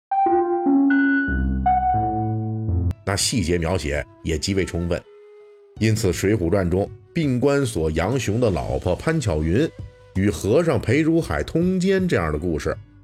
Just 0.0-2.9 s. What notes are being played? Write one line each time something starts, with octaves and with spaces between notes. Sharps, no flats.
G5
F4
C#4
F#6
C2
F#5
A2
F2